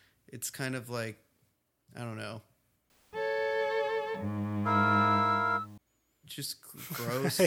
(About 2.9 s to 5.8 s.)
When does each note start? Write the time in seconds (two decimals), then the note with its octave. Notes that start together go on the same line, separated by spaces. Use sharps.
3.15 A4 C#5
4.18 G#2
4.66 E4 A#4 F5 E6